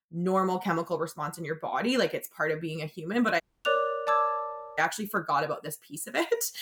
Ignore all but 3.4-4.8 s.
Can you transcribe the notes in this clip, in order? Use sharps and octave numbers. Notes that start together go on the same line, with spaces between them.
A#4 C#5 D5 D6 F#6 F7
D5 A5 D6 E6 G#6